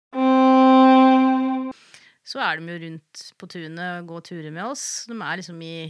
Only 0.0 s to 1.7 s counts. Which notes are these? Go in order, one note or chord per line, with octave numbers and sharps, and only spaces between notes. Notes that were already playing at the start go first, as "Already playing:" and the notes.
C4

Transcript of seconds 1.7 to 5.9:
så er de jo rundt på tunet og går turer med oss. De er liksom i